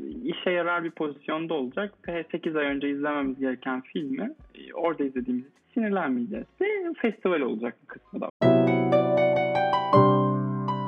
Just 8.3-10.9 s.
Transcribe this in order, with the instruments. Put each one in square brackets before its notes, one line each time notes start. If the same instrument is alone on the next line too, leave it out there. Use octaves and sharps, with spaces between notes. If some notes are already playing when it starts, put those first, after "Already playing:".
[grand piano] C3 F#3 B3 E4 [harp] E5
[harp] F#5
D5
F#5
F#5
G5
B5
[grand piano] C3 G3 D4 [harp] C6
[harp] B5